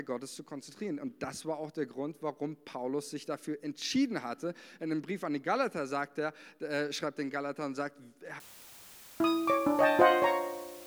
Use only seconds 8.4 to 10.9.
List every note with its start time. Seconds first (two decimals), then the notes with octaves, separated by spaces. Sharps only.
9.20 E4 D#6
9.47 C#5 D6
9.66 D4
9.79 C#5 D#5 G5 A5
9.99 F4 C5 D#5 F#5
10.22 C#5 A#5 C#6